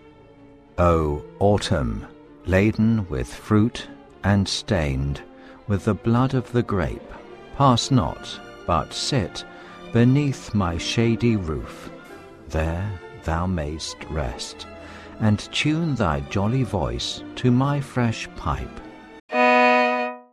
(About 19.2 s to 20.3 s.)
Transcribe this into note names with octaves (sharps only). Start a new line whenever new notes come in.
B3 D#5